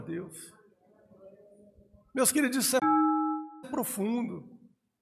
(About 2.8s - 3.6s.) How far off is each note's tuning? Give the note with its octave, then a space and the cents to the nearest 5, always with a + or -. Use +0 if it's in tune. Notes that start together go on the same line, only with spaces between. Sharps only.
D#4 +0 G#5 +0 E6 +0